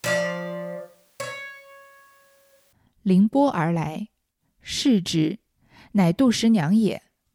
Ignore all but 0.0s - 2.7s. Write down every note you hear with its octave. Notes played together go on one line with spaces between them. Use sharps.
F3 D5 F5
C#5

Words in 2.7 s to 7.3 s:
凌波而来，视之，乃杜十娘也。